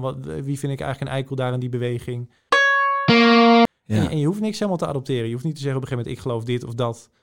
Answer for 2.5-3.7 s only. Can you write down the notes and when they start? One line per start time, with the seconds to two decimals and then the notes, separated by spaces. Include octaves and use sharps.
2.52 C#5
3.09 A#3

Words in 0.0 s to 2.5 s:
Wat, wie vind ik eigenlijk een eikel daar in die beweging?